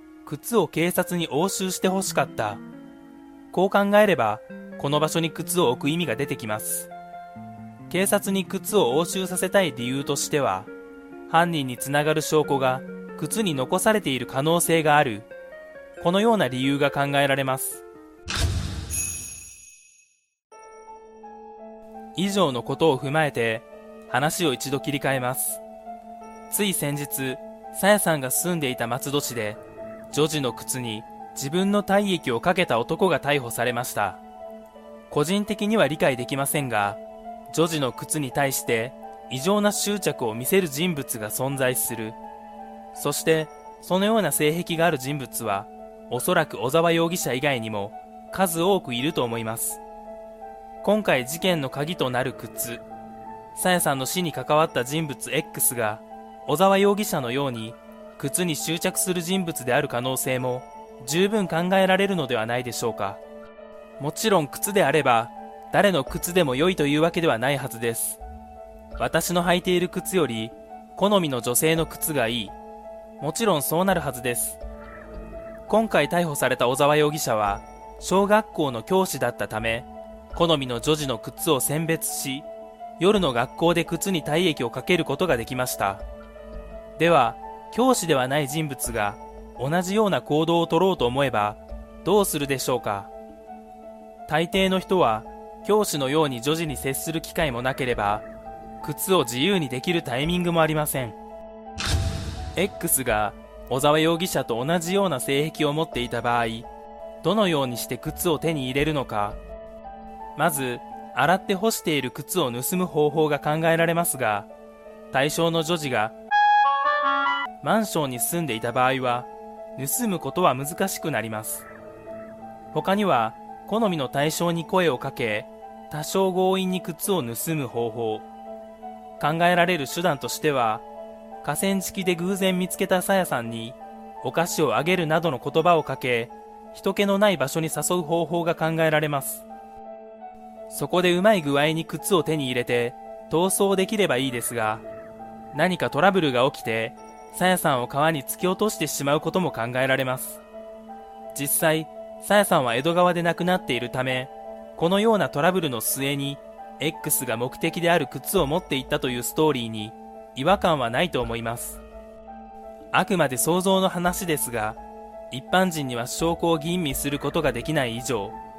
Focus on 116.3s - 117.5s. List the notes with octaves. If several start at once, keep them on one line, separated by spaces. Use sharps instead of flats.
G#5
C#5
D5
C#4
B5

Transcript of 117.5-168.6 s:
マンションに住んでいた場合は、盗むことは難しくなります。他には、好みの対象に声をかけ、多少強引に靴を盗む方法。考えられる手段としては、河川敷で偶然見つけたさやさんに、お菓子をあげるなどの言葉をかけ、人気のない場所に誘う方法が考えられます。そこでうまい具合に靴を手に入れて逃走できればいいですが、何かトラブルが起きて、さやさんを川に突き落としてしまうことも考えられます。実際、さやさんは江戸川で亡くなっているため、このようなトラブルの末に、X が目的である靴を持っていったというストーリーに 違和感はないと思います。あくまで想像の話ですが、一般人には証拠を吟味することができない以上、